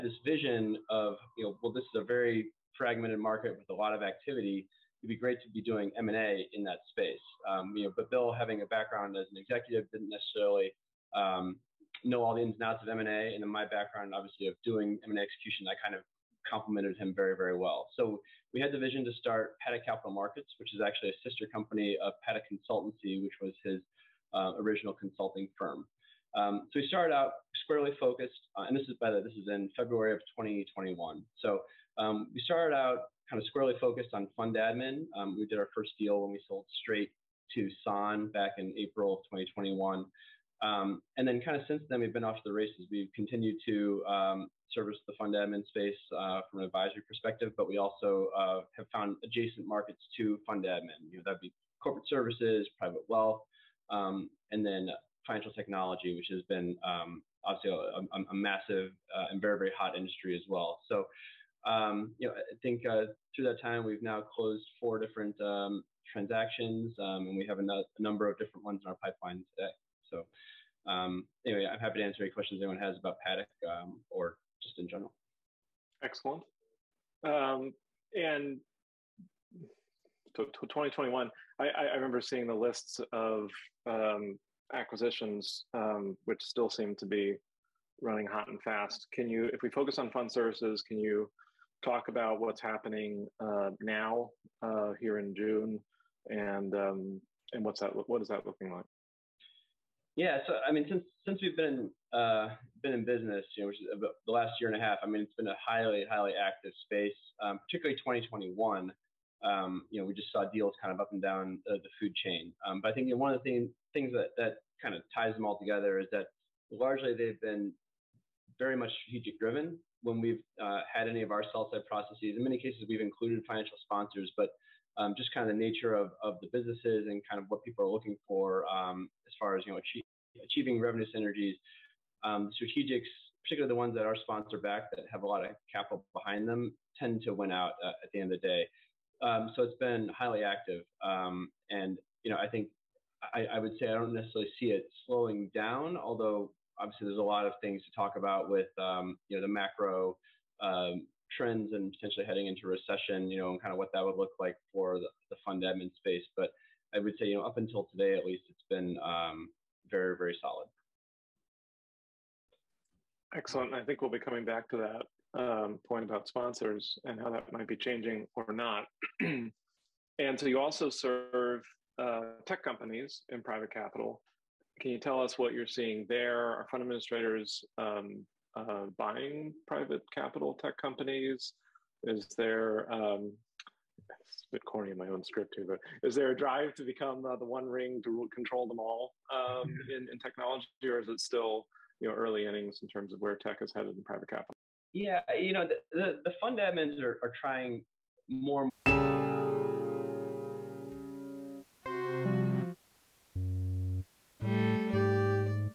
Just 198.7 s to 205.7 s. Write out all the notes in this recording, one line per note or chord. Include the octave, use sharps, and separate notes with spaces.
A#2 C#3 G3 G#4 A4 E7
C3 F#4 C5
F3 G3 C4
F#2
A2 G3 A3 A4
G#2 G4 D5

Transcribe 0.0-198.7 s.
this vision of, you know, well, this is a very fragmented market with a lot of activity it'd be great to be doing M&A in that space. Um, you know, but Bill, having a background as an executive, didn't necessarily um, know all the ins and outs of M&A, and in my background, obviously, of doing M&A execution, I kind of complemented him very, very well. So we had the vision to start Paddock Capital Markets, which is actually a sister company of Paddock Consultancy, which was his uh, original consulting firm. Um, so we started out squarely focused, uh, and this is by the this is in February of 2021. So um, we started out kind of squarely focused on fund admin. Um, we did our first deal when we sold Strata to Sanne back in April of 2021. Um, and then kind of since then, we've been off to the races. We've continued to um, service the fund admin space uh, from an advisory perspective, but we also uh, have found adjacent markets to fund admin. You know, that'd be corporate services, private wealth, um, and then financial technology, which has been um, obviously a, a, a massive uh, and very, very hot industry as well. So um, you know, I think uh, through that time, we've now closed four different um, transactions, um, and we have a, no a, number of different ones in our pipeline today. So um, anyway, I'm happy to answer any questions anyone has about Paddock um, or just in general. Excellent. Um, and to, to 2021, I, I, remember seeing the lists of acquisitions, which still seem to be running hot and fast. Can you, if we focus on fund services, can you talk about what's happening uh, now uh, here in June, and um, and what's that? What is that looking like? Yeah, so I mean, since since we've been uh, been in business, you know, which is about the last year and a half, I mean, it's been a highly highly active space, um, particularly 2021. Um, you know, we just saw deals kind of up and down the food chain. Um, but I think you know, one of the thing, things that that kind of ties them all together is that largely they've been very much strategic driven when we've uh, had any of our sell side processes. In many cases, we've included financial sponsors, but um, just kind of the nature of, of the businesses and kind of what people are looking for um, as far as you know achieve, achieving revenue synergies. Um, strategics, particularly the ones that are sponsor backed that have a lot of capital behind them, tend to win out uh, at the end of the day. Um, so it's been highly active, um, and you know I think I, I would say I don't necessarily see it slowing down, although obviously there's a lot of things to talk about with um, you know the macro um, trends and potentially heading into recession, you know, and kind of what that would look like for the, the fund admin space. But I would say, you know, up until today, at least, it's been um, very, very solid. Excellent. I think we'll be coming back to that um, point about sponsors and how that might be changing or not. and so you also serve uh, tech companies in private capital. Can you tell us what you're seeing there? Are fund administrators um, uh, buying private capital tech companies? Is there, um, it's a bit corny in my own script here, but is there a drive to become uh, the one ring to control them all um, in, in technology, or is it still you know early innings in terms of where tech is headed in private capital? Yeah, you know, the, the, the fund admins are, are trying more and